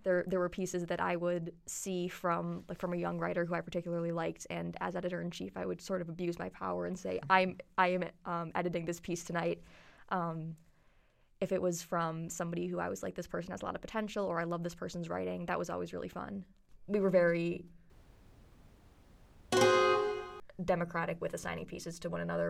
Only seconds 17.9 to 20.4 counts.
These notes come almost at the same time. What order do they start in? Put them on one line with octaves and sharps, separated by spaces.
F#4 C5 G#4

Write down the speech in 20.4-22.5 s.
democratic with assigning pieces to one another.